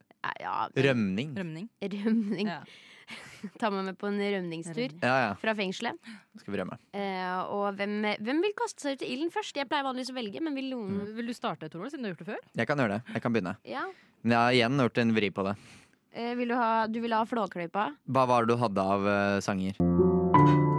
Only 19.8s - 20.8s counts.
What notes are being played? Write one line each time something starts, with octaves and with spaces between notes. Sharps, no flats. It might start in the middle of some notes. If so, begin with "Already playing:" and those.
Already playing: F2
F#3
D3 B5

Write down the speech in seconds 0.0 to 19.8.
Eh, Ja, Rømning. Rømning. rømning. Ja. Ta meg med på en rømningstur Ja, ja. fra fengselet. Skal vi rømme. Eh, og hvem, hvem vil kaste seg ut i ilden først? Jeg pleier vanligvis å velge, men vil noen Vil du starte, Torvald, siden du har gjort det før? Jeg kan gjøre det. Jeg kan begynne. Ja. Men jeg har igjen gjort en vri på det. Eh, vil du, ha, du vil ha Flåklypa? Hva var det du hadde av uh, sanger?